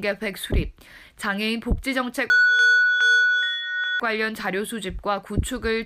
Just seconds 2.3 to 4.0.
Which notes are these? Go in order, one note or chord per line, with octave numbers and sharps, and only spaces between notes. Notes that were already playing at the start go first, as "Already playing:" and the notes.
Already playing: F#6
F#6
F#6
A#6
F#6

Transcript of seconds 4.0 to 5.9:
관련 자료 수집과 구축을